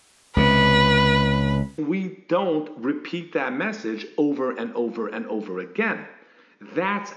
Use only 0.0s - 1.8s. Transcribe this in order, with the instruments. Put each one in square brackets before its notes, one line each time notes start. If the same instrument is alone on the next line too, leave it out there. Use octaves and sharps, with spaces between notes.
[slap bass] C#2 C3 [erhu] B4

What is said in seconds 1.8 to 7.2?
we don't repeat that message over and over and over again. That's